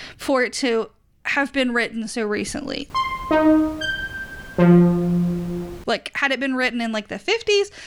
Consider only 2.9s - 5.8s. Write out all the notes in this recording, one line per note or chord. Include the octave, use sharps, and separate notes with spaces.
C6
D#4
G6
F3